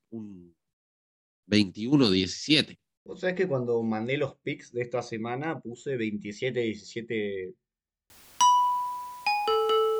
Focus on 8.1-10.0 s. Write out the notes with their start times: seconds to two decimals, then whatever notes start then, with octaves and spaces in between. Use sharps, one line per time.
8.41 B5
9.26 G#5
9.48 A4
9.69 A4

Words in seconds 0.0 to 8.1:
Un 21-17. O sea, es que cuando mandé los picks de esta semana puse 27-17